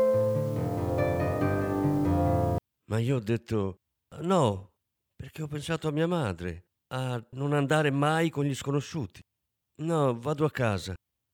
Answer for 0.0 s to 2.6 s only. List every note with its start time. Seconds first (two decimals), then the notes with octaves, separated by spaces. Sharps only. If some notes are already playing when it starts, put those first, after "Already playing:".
Already playing: A3 C5
0.13 A2
0.34 D3
0.56 F1
0.77 F2
0.98 G1 D5
1.19 G1 D#5
1.41 G1 G4
1.61 D4
1.83 D3
2.05 F2
2.25 A2